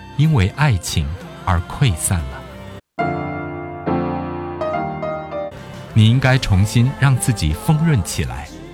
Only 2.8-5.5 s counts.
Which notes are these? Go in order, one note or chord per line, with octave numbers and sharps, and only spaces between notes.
G1 F2 D3 F5
F2 D3 A3 C4
D#5
D#2 D#3 G3 F5
D#5
D5